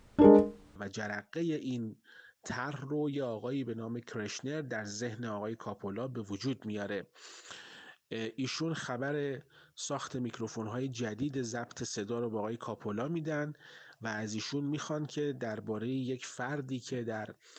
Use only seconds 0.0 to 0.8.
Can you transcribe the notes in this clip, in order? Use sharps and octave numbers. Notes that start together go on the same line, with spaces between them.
G#3 D4 A#4